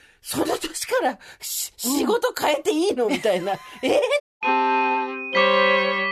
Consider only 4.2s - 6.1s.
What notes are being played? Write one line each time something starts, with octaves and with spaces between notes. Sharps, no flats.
C4 G4 A5 D#7
G3 C5 C#5 D6 B6 G7